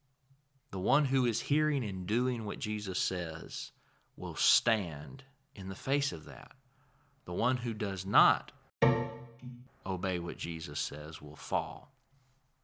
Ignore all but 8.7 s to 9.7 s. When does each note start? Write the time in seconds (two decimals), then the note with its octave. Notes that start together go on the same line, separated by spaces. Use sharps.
8.82 F4 A4 A#4 C#5 D5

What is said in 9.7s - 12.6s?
obey what Jesus says will fall.